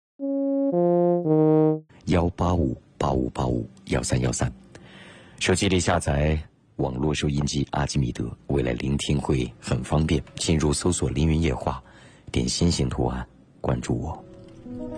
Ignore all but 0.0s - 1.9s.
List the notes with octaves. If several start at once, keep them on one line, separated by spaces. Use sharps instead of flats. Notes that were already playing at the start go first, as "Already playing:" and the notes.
C#4
F3
D#3